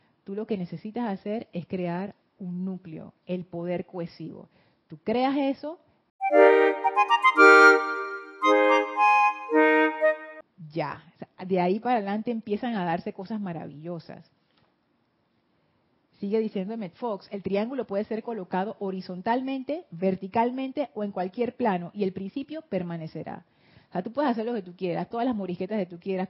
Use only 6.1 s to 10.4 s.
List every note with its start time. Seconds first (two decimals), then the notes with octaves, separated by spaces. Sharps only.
6.21 G5
6.31 D#4 G4 A#4 D5 F5
6.84 G5 A#5
6.96 G#5 C6
7.10 A#5 D6
7.23 C6 D#6
7.36 D#4 G4 A#4 D6 F6
8.42 D#4 G#4 C5 C6 D#6
8.68 A#5 D6
8.95 G#5 C6
9.48 D#4 A#4
10.01 D#5